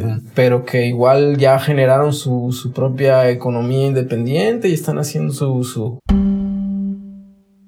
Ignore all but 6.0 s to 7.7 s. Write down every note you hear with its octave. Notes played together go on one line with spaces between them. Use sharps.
G3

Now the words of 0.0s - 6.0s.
pero que igual ya generaron su, su propia economía independiente y están haciendo su, su